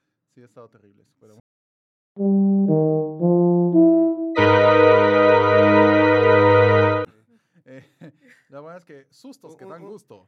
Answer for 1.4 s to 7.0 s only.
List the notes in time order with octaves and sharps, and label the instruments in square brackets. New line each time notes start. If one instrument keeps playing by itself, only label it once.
[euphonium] G3
D#3
F3
E4
[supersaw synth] G#2 D#4 A#4 B4 D#5 B6